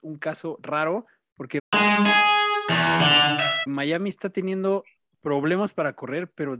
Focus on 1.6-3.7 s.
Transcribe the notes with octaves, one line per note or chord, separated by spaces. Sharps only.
G#3
G#4
E2
D3
E5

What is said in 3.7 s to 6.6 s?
Miami está teniendo problemas para correr, pero